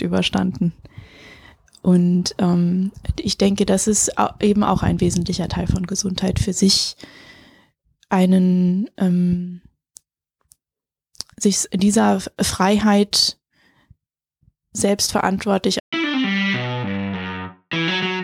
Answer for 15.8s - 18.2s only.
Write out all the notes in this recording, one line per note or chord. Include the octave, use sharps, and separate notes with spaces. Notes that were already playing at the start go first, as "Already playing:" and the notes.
E4
D4
C4
G3
B2
G2
F#2
E3
F#3
F#3